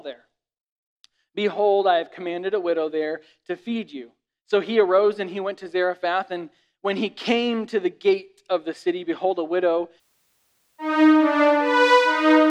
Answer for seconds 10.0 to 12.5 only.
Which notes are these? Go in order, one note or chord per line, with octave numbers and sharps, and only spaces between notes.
D#4
D4
B4
D#4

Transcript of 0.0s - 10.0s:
there. Behold, I have commanded a widow there to feed you. So he arose and he went to Zarephath. And when he came to the gate of the city, behold, a widow